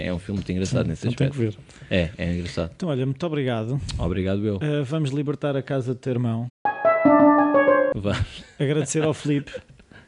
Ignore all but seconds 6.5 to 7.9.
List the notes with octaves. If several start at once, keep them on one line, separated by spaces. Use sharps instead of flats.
G#5
E5
D4
D4
G#5
C#5
C5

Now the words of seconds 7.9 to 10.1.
Vamos. Agradecer ao Felipe.